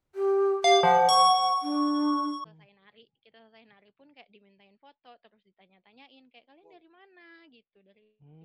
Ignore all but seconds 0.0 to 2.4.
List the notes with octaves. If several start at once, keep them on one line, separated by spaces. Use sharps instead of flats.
G4
G4 F5
F3 F#5
C#6
D4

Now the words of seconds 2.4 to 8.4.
selesai nari kita selesai nari pun kayak dimintain foto terus ditanya-tanyain kayak kalian dari mana gitu dari Hmm.